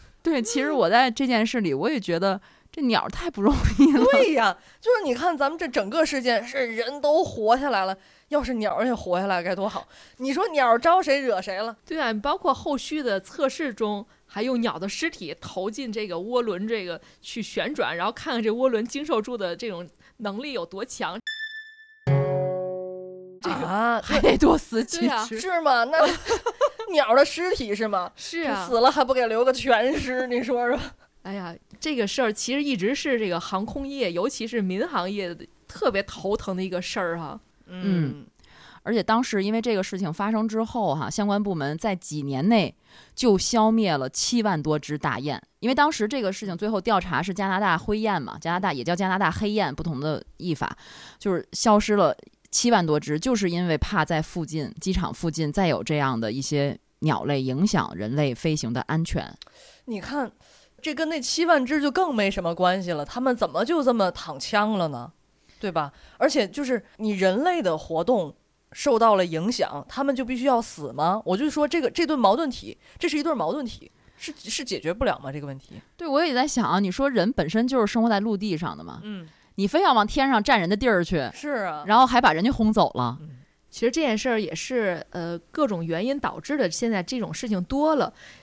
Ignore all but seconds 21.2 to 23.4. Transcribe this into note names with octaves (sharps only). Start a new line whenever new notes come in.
A6
C#3 F#3